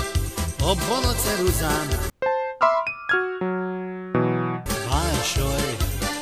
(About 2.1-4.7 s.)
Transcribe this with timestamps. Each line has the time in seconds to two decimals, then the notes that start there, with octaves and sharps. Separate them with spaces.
2.22 C5 A5
2.61 E5 B5 C6 D6 E6 F6
2.87 D#7
3.09 F#4 F6 G#6
3.41 F#3
4.14 B2 E3 F#3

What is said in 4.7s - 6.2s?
válsaj,